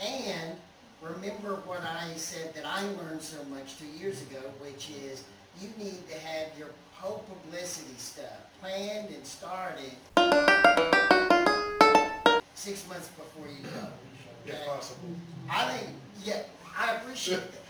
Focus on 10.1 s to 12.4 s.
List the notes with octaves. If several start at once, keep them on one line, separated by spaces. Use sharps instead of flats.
F4
D4
G4
F5
E3
G4
F#4
F4
G#4
A4
A5
A#4